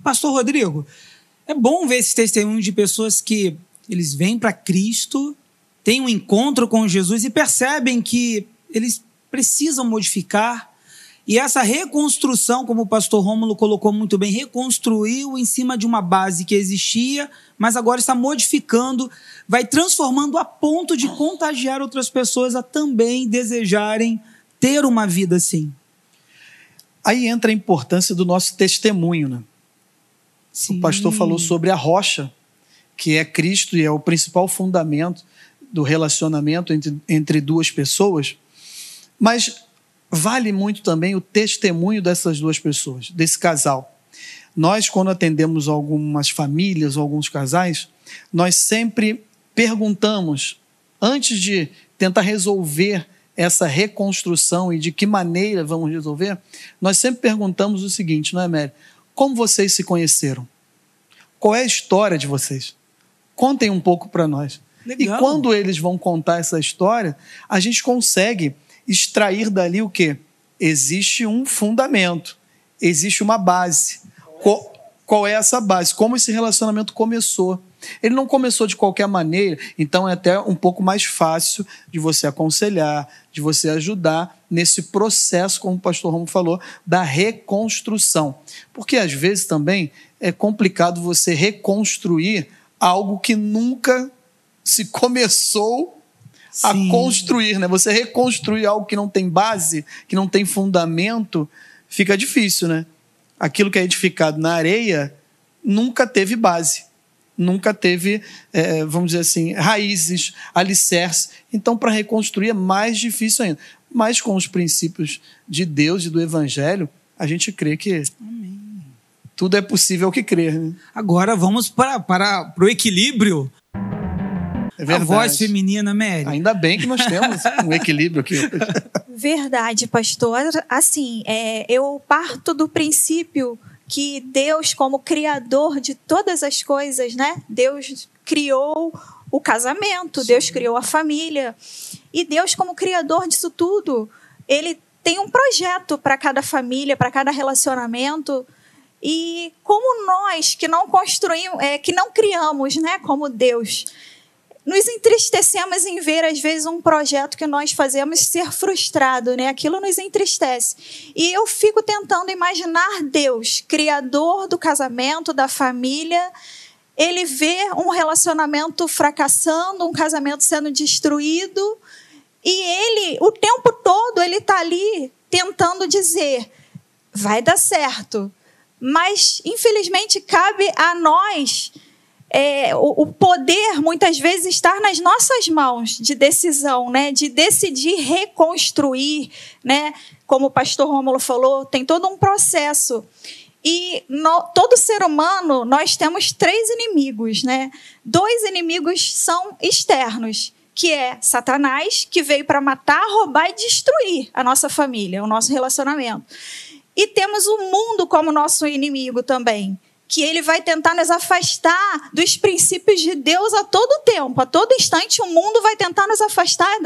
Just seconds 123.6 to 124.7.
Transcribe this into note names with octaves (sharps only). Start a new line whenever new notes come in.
A2 G3
D#3 E3 G#3
E2 F#3
G#2 D3 F#3 G3
F2 F3
B2 G3 A#3 C4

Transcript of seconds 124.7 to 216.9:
É a voz feminina, Mary. Ainda bem que nós temos um equilíbrio aqui. Verdade, pastor. Assim, é, eu parto do princípio que Deus, como criador de todas as coisas, né? Deus criou o casamento, Sim. Deus criou a família. E Deus, como criador disso tudo, ele tem um projeto para cada família, para cada relacionamento. E como nós que não construímos, é, que não criamos, né, como Deus, nos entristecemos em ver às vezes um projeto que nós fazemos ser frustrado, né? Aquilo nos entristece. E eu fico tentando imaginar Deus, criador do casamento, da família, ele vê um relacionamento fracassando, um casamento sendo destruído, e ele, o tempo todo, ele está ali tentando dizer: vai dar certo. Mas, infelizmente, cabe a nós é, o, o, poder, muitas vezes, estar nas nossas mãos de decisão, né? de decidir reconstruir. Né? Como o pastor Rômulo falou, tem todo um processo. E no, todo ser humano, nós temos três inimigos. Né? Dois inimigos são externos que é Satanás, que veio para matar, roubar e destruir a nossa família, o nosso relacionamento. E temos o mundo como nosso inimigo também, que ele vai tentar nos afastar dos princípios de Deus a todo tempo, a todo instante o mundo vai tentar nos afastar